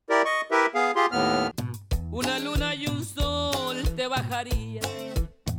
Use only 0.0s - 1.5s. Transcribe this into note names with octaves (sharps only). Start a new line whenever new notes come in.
E4 G4 A#4 D5
D#5 C#6
E4 G4 A#4 B4 E5
B3 G#4 F5
F4 G4 G#4 C6
D#2 A2 B3 F6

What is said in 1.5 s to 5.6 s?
una luna y un sol te bajaría.